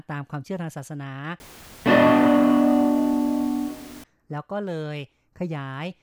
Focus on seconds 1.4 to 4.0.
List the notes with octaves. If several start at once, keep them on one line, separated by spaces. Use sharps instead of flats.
A3 B3 D4 F#4 D5 D#5